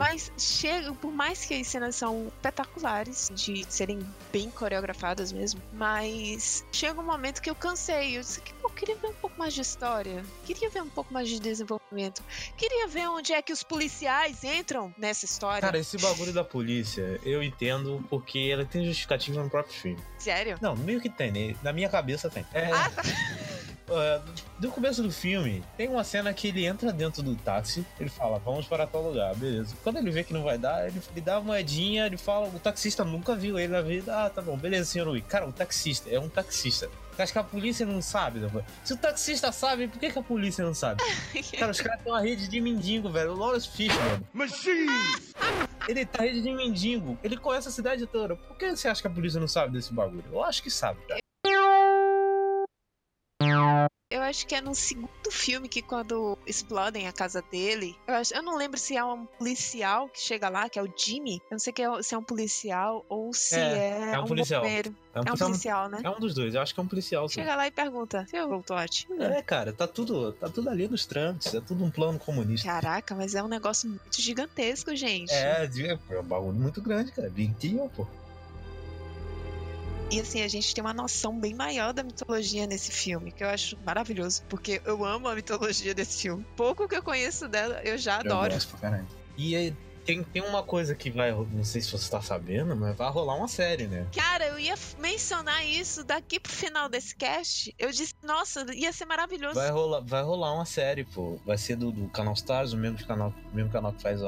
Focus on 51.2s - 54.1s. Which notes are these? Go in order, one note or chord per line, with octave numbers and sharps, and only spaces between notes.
G4
D3